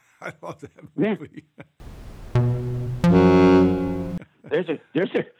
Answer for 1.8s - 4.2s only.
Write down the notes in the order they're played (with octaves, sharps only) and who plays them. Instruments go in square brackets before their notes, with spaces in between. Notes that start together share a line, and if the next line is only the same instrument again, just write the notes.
[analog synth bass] B2
[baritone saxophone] F#2 [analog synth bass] F3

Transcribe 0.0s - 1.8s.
I love that Yeah. movie.